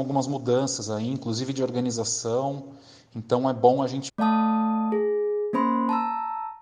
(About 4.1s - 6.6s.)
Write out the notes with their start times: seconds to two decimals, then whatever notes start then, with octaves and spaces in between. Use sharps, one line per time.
4.18 A3 D5 F5 A5 D#6
4.92 G#4
5.53 A#3 C#4 C5 B5 C6
5.89 A5 A#5 E6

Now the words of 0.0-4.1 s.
algumas mudanças aí, inclusive de organização, então é bom a gente